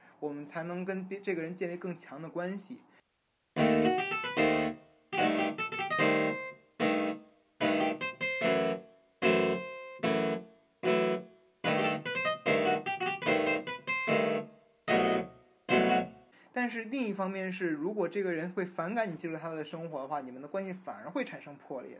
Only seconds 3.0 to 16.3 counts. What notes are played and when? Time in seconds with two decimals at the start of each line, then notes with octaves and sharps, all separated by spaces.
3.57 D#2 D#3 A3
3.85 F#4
3.98 G4
4.11 A4
4.24 B4
4.37 D#2 D#3 A3 C5
5.13 G4
5.18 G2 D#3 A3 F#4
5.38 G4
5.59 A4
5.72 A4
5.79 G4
5.91 D#5
5.99 G2 D#3 A3 C5
6.80 G2 D#3 A3
7.61 G2 D#3 A3 B4
7.80 G4
8.01 C5
8.21 C5
8.41 F#2 E3 A3
9.22 F#2 E3 A3 C5
10.03 F#2 E3 A3
10.84 F#2 E3 A3
11.64 G2 D#3 A3 B4
11.78 G4
11.84 A4
12.06 B4
12.15 C5
12.25 D#5
12.46 G2 D#3 A3 C5
12.66 F#4
12.86 G4
13.01 F#4
13.06 G4
13.22 B4
13.26 G2 D#3 A3 C5
13.46 C5
13.67 B4
13.88 C5
14.08 G2 D#3 A3
14.88 C2 B2 F#3 A3 D#5
15.69 C2 B2 F#3 A3 C5
15.89 F#4